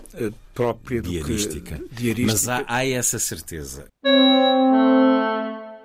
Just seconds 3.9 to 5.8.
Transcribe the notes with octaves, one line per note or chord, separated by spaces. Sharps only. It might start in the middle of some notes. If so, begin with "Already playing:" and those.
C4 C#5
A3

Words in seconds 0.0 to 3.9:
eh, própria do diarística. que diarística. Mas há, há, essa certeza.